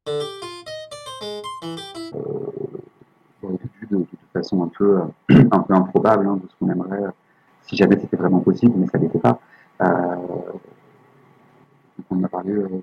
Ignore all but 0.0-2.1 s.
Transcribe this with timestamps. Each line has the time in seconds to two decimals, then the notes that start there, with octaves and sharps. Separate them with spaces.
0.07 D3
0.20 G4
0.42 F4
0.67 D#5
0.92 D5
1.06 C5
1.21 G#3
1.44 C6
1.62 E3
1.77 G4
1.95 E4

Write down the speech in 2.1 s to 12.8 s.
début de, de, façon un peu, un peu improbable hein, de ce qu'on aimerait si jamais c'était vraiment possible, mais ça n'était pas. on en a parlé